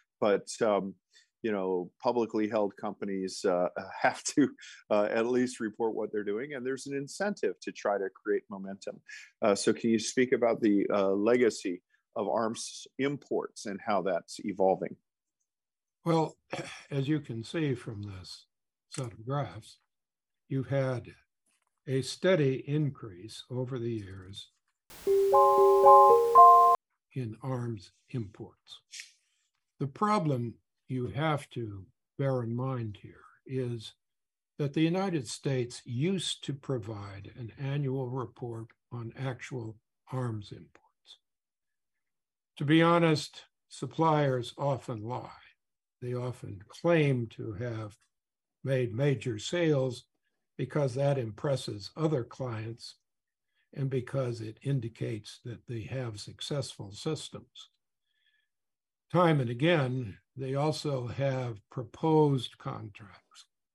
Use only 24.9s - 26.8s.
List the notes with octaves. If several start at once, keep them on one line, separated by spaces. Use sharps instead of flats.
G4
C#5 G#5 C6
G4
C#5 G#5 C6
A#4
F5 C6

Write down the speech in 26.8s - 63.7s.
in arms imports. The problem you have to bear in mind here is that the United States used to provide an annual report on actual arms imports. To be honest, suppliers often lie. They often claim to have made major sales because that impresses other clients and because it indicates that they have successful systems. Time and again, they also have proposed contracts,